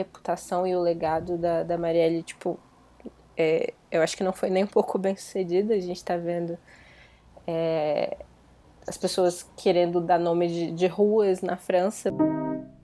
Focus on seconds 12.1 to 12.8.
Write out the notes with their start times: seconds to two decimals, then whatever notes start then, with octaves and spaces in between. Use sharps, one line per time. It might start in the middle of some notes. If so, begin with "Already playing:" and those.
Already playing: C3 D#3 G3
12.19 D#4